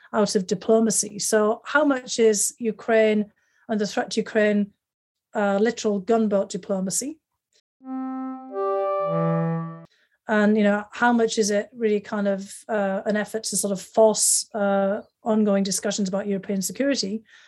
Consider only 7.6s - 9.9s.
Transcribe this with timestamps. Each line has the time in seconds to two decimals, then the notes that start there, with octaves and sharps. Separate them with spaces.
7.83 C4
8.52 G4 D5
9.03 E3